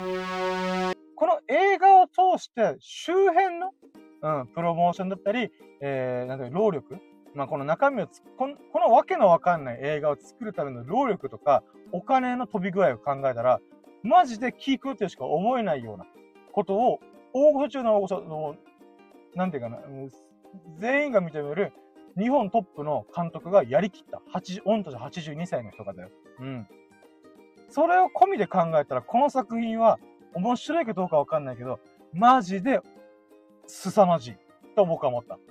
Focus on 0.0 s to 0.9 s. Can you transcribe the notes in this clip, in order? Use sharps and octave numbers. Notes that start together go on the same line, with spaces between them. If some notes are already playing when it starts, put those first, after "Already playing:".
Already playing: F#3
F#3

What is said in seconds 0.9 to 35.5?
この映画を通して周辺の、うん、プロモーションだったり、えー、なんだ労力まあ、この中身をつこの、このわけのわかんない映画を作るための労力とか、お金の飛び具合を考えたら、マジで聞くってしか思えないようなことを、大御所中の大御所の、なんていうかな、全員が認める日本トップの監督がやりきった。80、御年82歳の人がだよ。うん。それを込みで考えたら、この作品は面白いかどうかわかんないけど、マジで凄まじい。と僕は思った。